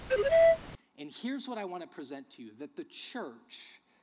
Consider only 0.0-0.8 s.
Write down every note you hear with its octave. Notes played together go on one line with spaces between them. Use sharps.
C5
G#4
C#5
E5